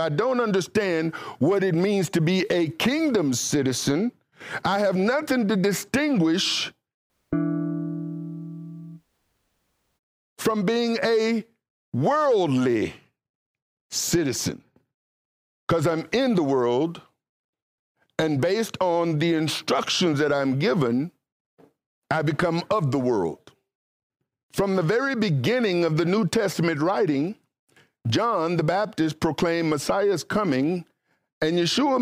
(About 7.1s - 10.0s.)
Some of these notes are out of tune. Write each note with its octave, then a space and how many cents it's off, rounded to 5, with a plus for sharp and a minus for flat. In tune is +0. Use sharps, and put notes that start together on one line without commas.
E3 +5 D4 -5